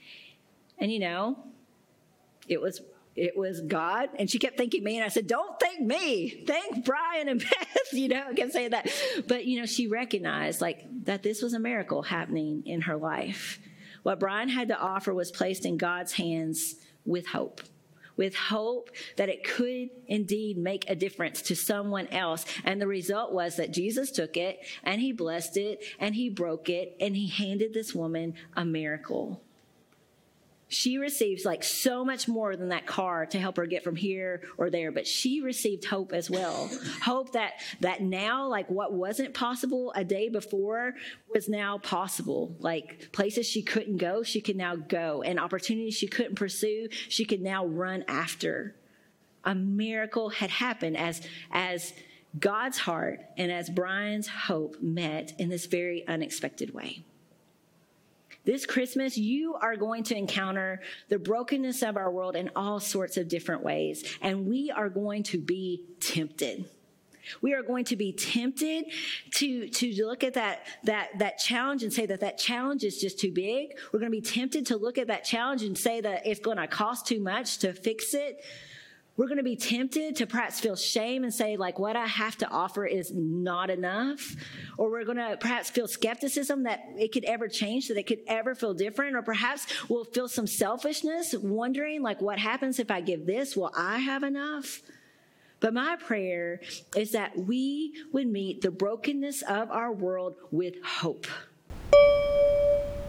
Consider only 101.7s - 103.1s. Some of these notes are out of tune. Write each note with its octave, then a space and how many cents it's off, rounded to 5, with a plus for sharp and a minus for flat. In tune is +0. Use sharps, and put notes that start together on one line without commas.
D5 -30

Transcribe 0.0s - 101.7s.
And you know, it was it was God. And she kept thanking me. And I said, Don't thank me. Thank Brian and Beth. You know, I kept saying that. But, you know, she recognized like that this was a miracle happening in her life. What Brian had to offer was placed in God's hands with hope. With hope that it could indeed make a difference to someone else. And the result was that Jesus took it and he blessed it and he broke it and he handed this woman a miracle she receives like so much more than that car to help her get from here or there but she received hope as well. Hope that that now like what wasn't possible a day before was now possible. Like places she couldn't go she could now go and opportunities she couldn't pursue she could now run after. A miracle had happened as as god's heart and as brian's hope met in this very unexpected way this Christmas, you are going to encounter the brokenness of our world in all sorts of different ways, and we are going to be tempted. We are going to be tempted to, to look at that, that, that challenge and say that that challenge is just too big. We're going to be tempted to look at that challenge and say that it's going to cost too much to fix it. We're going to be tempted to perhaps feel shame and say, like, what I have to offer is not enough. Or we're going to perhaps feel skepticism that it could ever change, that it could ever feel different. Or perhaps we'll feel some selfishness, wondering, like, what happens if I give this? Will I have enough? But my prayer is that we would meet the brokenness of our world with hope.